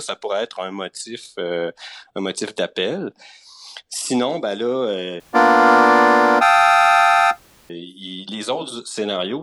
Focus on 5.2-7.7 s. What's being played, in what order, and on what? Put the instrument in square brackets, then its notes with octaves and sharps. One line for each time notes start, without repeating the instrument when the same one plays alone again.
[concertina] A#3 B3 D4 F4 D5
F5 G5 A5 D#6 E6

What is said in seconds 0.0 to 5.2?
ça pourrait être un motif, euh, un motif d'appel. Sinon, ben là,